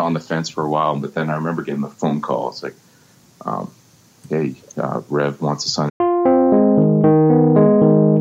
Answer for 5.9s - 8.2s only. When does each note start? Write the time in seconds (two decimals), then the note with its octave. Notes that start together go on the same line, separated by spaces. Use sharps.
6.00 F4
6.25 C4
6.52 G#3
6.77 D#3
7.04 D#3
7.30 B3
7.56 G#3
7.81 D#3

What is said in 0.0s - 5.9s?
of on the fence for a while, but then I remember getting the phone call. It's like, um, hey, uh, Rev wants to sign